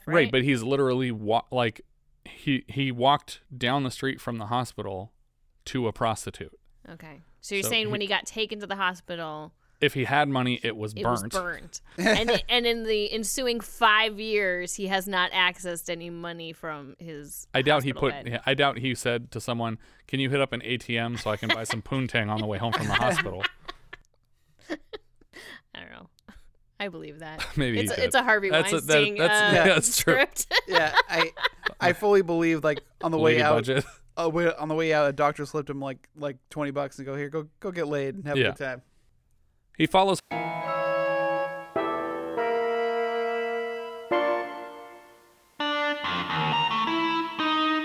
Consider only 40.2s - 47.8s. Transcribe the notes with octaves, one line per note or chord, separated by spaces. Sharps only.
D#3 E3 F5 C#7
C#5 E5 E6
G#5
E2 E4 G4 A4 E5
A#3 A#4 E5 B5
D4 F4 A#4 D5 A5 C6 C#6
D4
F2
D#2
A#5
A3
E4
D#4